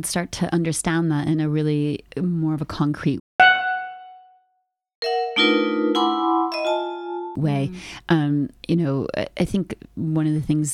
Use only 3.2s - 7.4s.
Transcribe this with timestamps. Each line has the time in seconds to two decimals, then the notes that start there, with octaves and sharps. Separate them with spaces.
3.40 F#5
5.02 A#4 E5 F#5
5.36 A3 D4 D#4 F4 A#4 B4
5.95 E4 F#5 G#5 B5 C6 D6
6.52 D#5 E5
6.65 F4 G#5 A5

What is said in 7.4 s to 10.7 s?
way. Um, you know, I- I think one of the things